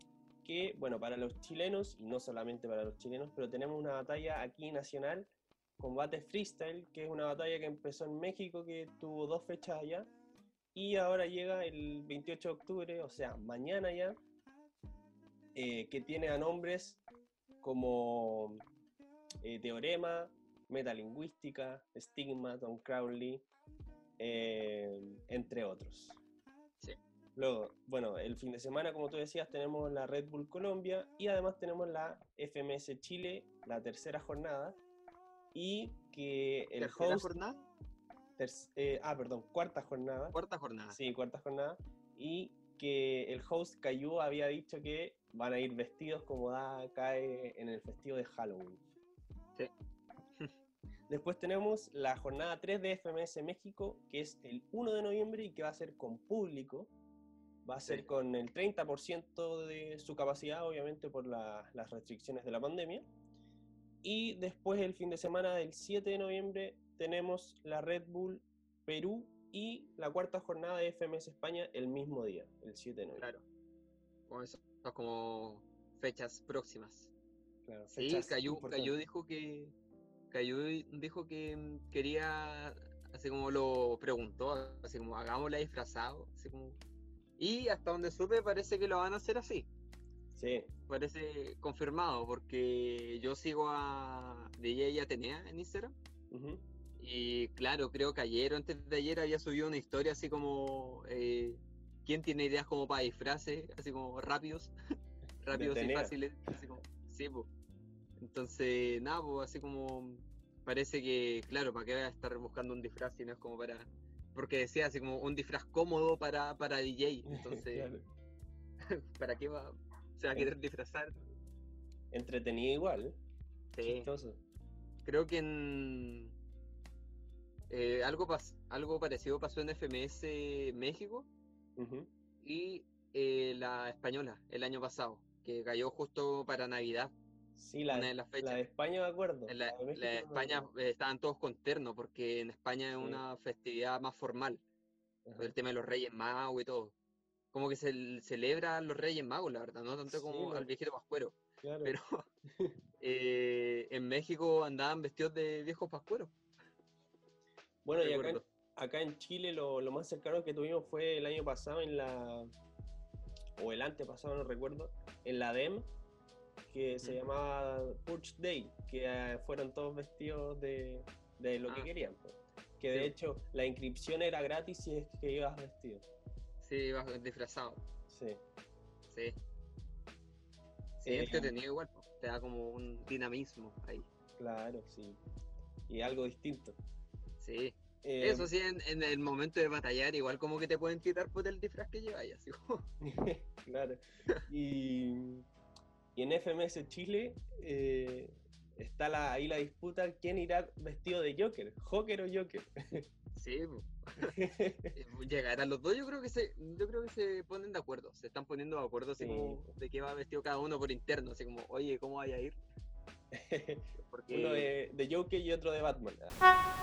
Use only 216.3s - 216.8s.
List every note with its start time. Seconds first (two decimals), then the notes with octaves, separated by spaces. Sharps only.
216.42 F#4